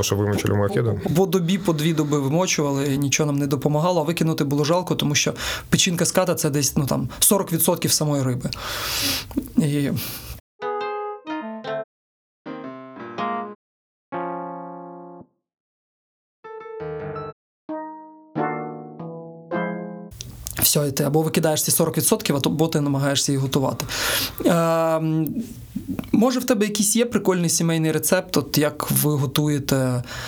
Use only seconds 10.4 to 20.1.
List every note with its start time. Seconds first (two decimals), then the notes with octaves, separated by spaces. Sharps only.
10.62 B3 G#4
10.81 C5
11.27 D#4 F4 D#5
11.42 A3
11.64 D3 A3 C4
12.46 D#3 A#3 C4
12.64 C3
12.96 G2 A#2
13.18 G#3 A#3
14.12 F3 C#4
16.44 A4
16.60 A4
16.80 D#2
16.99 G1
17.15 E6
17.69 D#4
18.35 D#3 A#3 D4 F4 F#4 A4
18.99 E3
19.51 F3 G#3 E4 F4 C5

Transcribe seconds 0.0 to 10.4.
что вымочили мохеду. по добі, по дві доби вимочували, нічого нам не допомагало. А викинути було жалко, тому що печінка з ката це десь ну, там, 40% самої риби. І